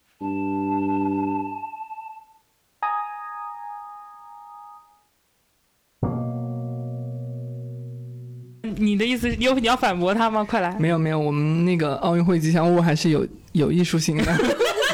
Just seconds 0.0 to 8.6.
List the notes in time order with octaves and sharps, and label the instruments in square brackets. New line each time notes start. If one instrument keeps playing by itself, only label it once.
[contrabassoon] G2 [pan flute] A5
[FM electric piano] G#5 A#5 D#6
[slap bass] B2 F#3 A#3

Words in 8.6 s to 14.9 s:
你的意思，你有你要反驳他吗？快来！没有没有，我们那个奥运会吉祥物还是有 有艺术性的。